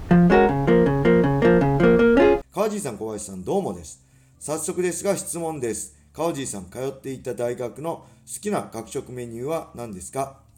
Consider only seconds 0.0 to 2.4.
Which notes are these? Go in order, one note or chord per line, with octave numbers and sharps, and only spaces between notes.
F3
G#3 C#4 F#4 A#4
C#3
F3 A#3
C#3
F3 A#3
C#3
F3 A#3
C#3
F3 A#3
A#3
C#4 F4 G#4